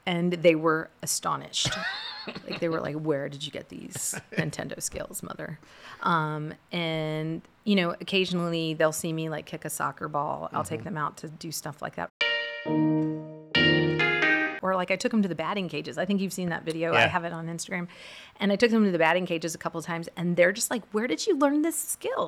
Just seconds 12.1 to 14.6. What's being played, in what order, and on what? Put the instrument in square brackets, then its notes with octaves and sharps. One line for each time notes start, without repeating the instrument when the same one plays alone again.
[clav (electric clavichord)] A#4 D5
[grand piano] D#3 A#3 D#4
[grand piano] F2 D#3 A#3 [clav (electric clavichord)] A#4 D5
[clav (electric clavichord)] F4 G#4
D#4 G4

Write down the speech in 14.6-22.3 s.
Or like I took them to the batting cages. I think you've seen that video. I have it on Instagram. And I took them to the batting cages a couple of times, and they're just like, "Where did you learn this skill?